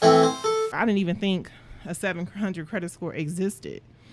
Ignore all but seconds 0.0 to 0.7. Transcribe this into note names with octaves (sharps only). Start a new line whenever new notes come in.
A2 E3 A3 C4 E5
C5
A4